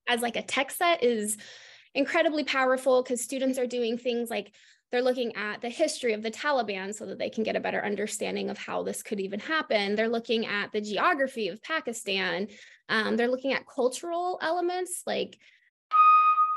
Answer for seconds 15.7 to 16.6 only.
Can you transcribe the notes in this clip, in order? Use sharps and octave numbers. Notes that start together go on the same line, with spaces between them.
D#6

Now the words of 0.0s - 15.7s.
as like a text set is incredibly powerful because students are doing things like they're looking at the history of the Taliban so that they can get a better understanding of how this could even happen. They're looking at the geography of Pakistan. Um, they're looking at cultural elements like